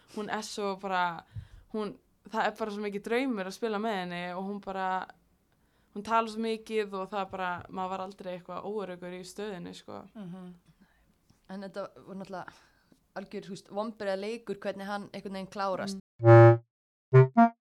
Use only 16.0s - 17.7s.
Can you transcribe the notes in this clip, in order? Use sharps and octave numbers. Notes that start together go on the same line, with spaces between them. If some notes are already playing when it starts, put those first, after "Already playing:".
A#2
C3
A#3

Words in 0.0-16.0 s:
Hún er svo bara, hún það er bara svo mikið draumur að spila með henni og hún bara hún tala svo mikið og það bara maður var aldrei eitthvað óöryggur í stöðinu sko. En þetta var náttúrulega algjör, húst, vombriða leikur hvernig hann einhvern veginn klárast.